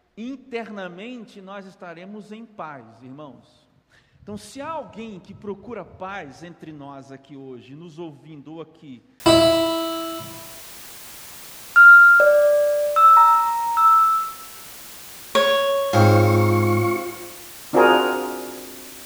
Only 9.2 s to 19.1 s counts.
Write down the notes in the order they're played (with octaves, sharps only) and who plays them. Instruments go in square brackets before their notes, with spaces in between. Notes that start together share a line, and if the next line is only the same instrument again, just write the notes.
[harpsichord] E4 E5
[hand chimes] F6
D5
E6
A#5
E6
[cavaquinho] C#5
[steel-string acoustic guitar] G#2 [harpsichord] C4 G#4 F5 [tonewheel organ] F4 C#6
[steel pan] C4 D4 F4 F#4 G#4 A#4